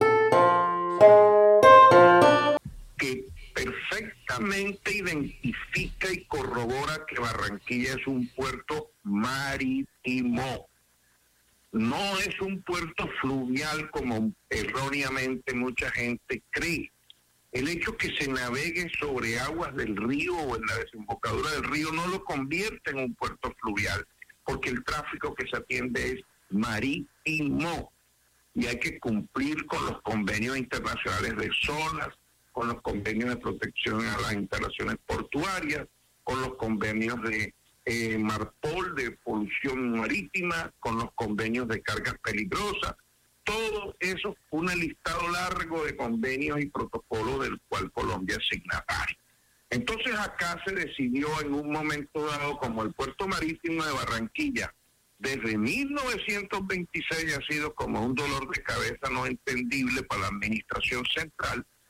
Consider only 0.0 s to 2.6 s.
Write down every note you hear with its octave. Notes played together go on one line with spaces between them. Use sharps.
A4
F3
G#3
C5
F3
D4